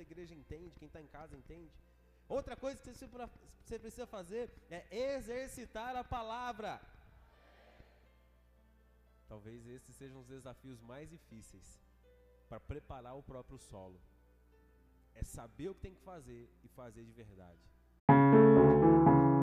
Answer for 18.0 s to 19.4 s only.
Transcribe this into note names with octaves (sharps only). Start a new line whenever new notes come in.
C#3
A3
D2
E3
C#3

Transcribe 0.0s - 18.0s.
a igreja entende, quem está em casa entende. Outra coisa que você precisa fazer é exercitar a palavra. Talvez esses sejam os desafios mais difíceis para preparar o próprio solo. É saber o que tem que fazer e fazer de verdade.